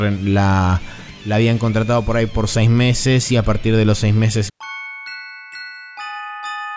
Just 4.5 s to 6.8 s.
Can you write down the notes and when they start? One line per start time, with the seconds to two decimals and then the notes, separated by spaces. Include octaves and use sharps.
4.60 A5 C#6 F#6 C#7
5.06 F#6 B6 E7
5.52 F#6 B6 E7
5.97 G#5 D#6 A6 D#7 F#7
6.43 G#5 D#6 A6 D#7 F#7